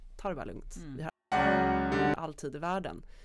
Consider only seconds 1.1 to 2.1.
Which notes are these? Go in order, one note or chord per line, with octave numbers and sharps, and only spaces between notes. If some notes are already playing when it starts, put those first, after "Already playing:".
C#2 C#3 F#3 D5 F#5
D3 G3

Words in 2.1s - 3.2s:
all tid i världen.